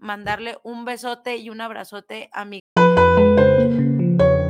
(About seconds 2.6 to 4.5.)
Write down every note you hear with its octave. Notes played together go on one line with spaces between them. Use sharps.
F3 B4
F2 B4
G#3 B4
C#3 C5
A#3
C#3
F3
E2 C#5